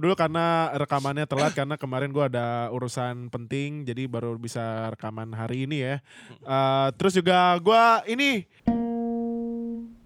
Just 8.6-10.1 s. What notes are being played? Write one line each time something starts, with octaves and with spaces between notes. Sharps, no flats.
A#3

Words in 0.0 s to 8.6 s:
dulu karena rekamannya telat karena kemarin gue ada urusan penting jadi baru bisa rekaman hari ini ya. Eh, terus juga gue ini